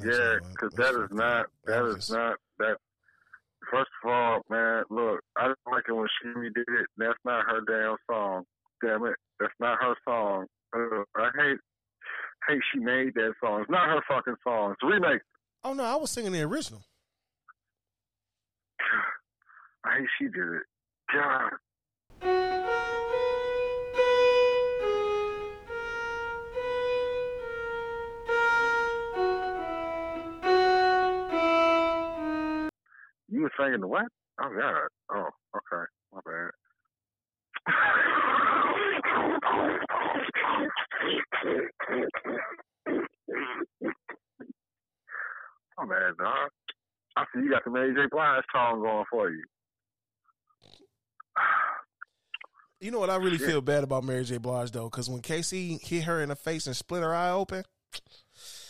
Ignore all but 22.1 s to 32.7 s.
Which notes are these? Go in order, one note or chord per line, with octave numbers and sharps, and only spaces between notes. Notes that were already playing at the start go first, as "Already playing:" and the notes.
F#4
A#4
B4
B4
G#4
A#4
B4
A#4
A#4
F#4
E4
F#4
E4
D#4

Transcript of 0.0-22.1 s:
Yeah, because that is not that just- not that. First of all, man, look, I didn't like it when she did it. That's not her damn song. Damn it, that's not her song. Uh, I hate hate she made that song. It's not her fucking song. It's a remake. Oh no, I was singing the original. I hate she did it. God,